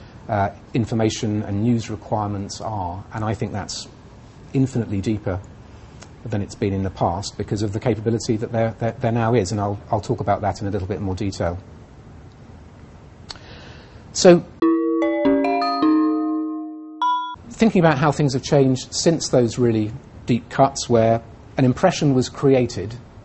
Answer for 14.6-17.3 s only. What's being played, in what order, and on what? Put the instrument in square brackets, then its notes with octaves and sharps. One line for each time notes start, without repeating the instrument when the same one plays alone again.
[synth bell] E4
D5
C#4
F5
D#6
D#4
B5